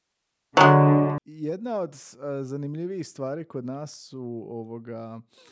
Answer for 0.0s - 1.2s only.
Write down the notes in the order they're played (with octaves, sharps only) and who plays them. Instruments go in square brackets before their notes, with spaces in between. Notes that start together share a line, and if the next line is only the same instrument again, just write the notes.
[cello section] D3 [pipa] F#3 G#3